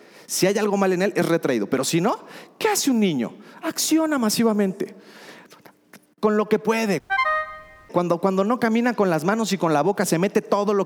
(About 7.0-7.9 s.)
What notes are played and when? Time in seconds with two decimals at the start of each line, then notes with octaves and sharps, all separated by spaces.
7.11 G5
7.18 C6
7.25 D#5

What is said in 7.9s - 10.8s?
Cuando, cuando no camina con las manos y con la boca, se mete todo lo